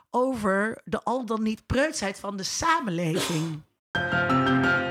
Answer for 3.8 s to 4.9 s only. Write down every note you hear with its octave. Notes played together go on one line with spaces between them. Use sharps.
F3 G6
F3 F6
C3 E6
C3 G6
F3 F6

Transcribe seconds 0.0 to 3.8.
over de al dan niet preutsheid van de samenleving.